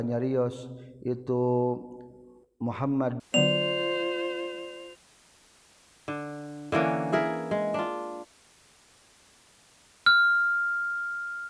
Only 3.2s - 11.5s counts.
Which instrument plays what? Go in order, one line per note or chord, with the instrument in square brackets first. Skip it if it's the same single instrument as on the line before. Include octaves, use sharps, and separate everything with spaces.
[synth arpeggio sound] D3 F#3 B3 [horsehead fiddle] F4 C5 [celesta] D5 [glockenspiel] F7
[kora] D3
D3 E3 A#3 C#4
E4 G#4 A#4 E5
G#3
D4 F4
[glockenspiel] F6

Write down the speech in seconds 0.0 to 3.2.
nyarios itu Muhammad